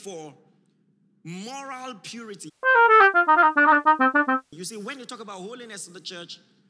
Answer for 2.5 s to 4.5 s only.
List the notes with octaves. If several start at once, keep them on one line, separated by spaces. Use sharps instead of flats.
C5
A#4
A4
G4
F4
D#4
F4
D#4
D4
D#4
D4
D#4
C4
D4
C4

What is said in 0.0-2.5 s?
for moral purity.